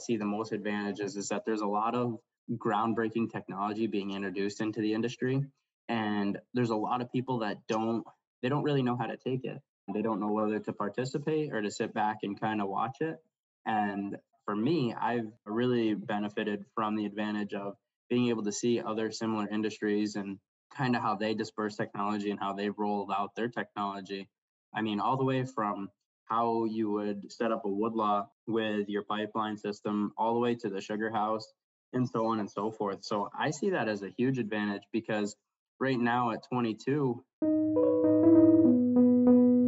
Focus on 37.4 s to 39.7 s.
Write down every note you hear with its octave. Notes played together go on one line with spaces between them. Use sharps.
D#4
B4
C#5
D#4
E4
D#4
B3
B3
B3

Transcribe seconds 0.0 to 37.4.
see the most advantages is that there's a lot of groundbreaking technology being introduced into the industry and there's a lot of people that don't they don't really know how to take it. They don't know whether to participate or to sit back and kind of watch it. And for me, I've really benefited from the advantage of being able to see other similar industries and kind of how they disperse technology and how they've rolled out their technology. I mean, all the way from how you would set up a woodlot with your pipeline system, all the way to the sugar house, and so on and so forth. So I see that as a huge advantage because right now at 22,